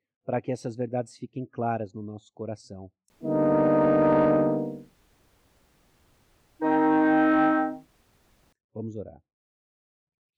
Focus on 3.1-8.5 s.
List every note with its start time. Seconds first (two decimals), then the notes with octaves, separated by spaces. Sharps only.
3.23 D3 G3 A#3 B3 D#4
6.62 D#3 C4 D#4